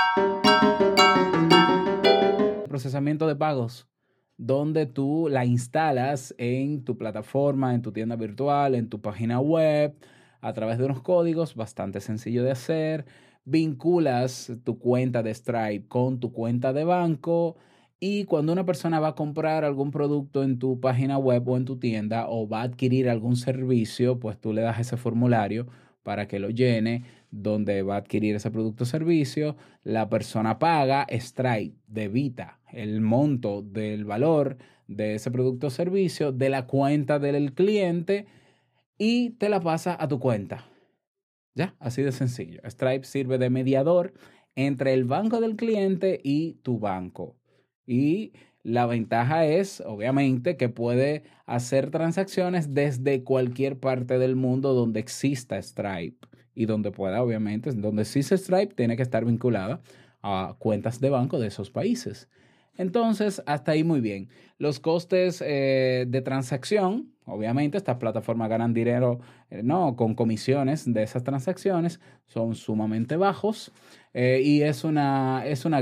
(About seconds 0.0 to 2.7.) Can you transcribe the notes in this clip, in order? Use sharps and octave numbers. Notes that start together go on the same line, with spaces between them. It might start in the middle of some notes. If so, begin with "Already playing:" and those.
Already playing: F#5 A#5 C#6 E6 G6
G3
G#3 F#5 A#5 C#6 E6 G6
G#3
G3
G3 F#5 A#5 C#6 E6 G6
F#3
E3
F3 F#5 A#5 C#6 E6 G6
F#3
G3
G3 G#4 B4 E5 G5
G3
G#3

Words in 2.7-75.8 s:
procesamiento de pagos donde tú la instalas en tu plataforma, en tu tienda virtual, en tu página web, a través de unos códigos, bastante sencillo de hacer. Vinculas tu cuenta de Stripe con tu cuenta de banco y cuando una persona va a comprar algún producto en tu página web o en tu tienda o va a adquirir algún servicio, pues tú le das ese formulario para que lo llene, donde va a adquirir ese producto o servicio. La persona paga, Stripe debita el monto del valor de ese producto o servicio de la cuenta del cliente y te la pasa a tu cuenta. Ya, así de sencillo. Stripe sirve de mediador entre el banco del cliente y tu banco. Y la ventaja es, obviamente, que puede hacer transacciones desde cualquier parte del mundo donde exista Stripe y donde pueda, obviamente, donde existe Stripe, tiene que estar vinculada a cuentas de banco de esos países. Entonces, hasta ahí muy bien. Los costes eh, de transacción, obviamente, estas plataformas ganan dinero eh, no con comisiones de esas transacciones, son sumamente bajos eh, y es una, es una